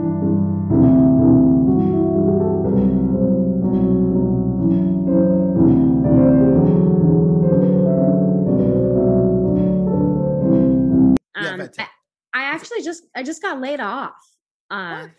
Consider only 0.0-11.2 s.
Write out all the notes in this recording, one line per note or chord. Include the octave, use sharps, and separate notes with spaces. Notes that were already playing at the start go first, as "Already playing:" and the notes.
Already playing: G2 E3 D4
G2 E3
D2 C3 E3 E4
D2 C3 E3
G2 E3 F#4
E4
G2 E3 F#4
G4
A4
A4
C2 C3 F#3 B4
C2 C3 F#3 C5
C2 B2 F#3
C2 B2 F#3
F#2 E3
F#2 E3 C5
D2 C3 E3
D2 C3 E3 D5
C5
C5
G4
E2 D3 F#3
E2 D3 F#3
C5
F#2 D3 F#3 B4
B4
C5
E5
F#2 D3 F#3
C2 B2 F#3 D5
B4
C5
D5
C2 B2 F#3 E5
D2 D3 F#3 D5
A4
D2 D3 F#3 B4
C5
C2 C3 E3 C5
C2 C3 E3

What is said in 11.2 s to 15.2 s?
Um, Yeah, vet tech. I, I actually just, I just got laid off. Uh, What?